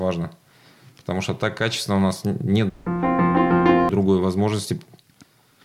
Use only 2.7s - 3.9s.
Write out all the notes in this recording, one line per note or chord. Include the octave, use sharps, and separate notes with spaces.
F3
C4 F4
F3
C4 F4
F3
C4 F4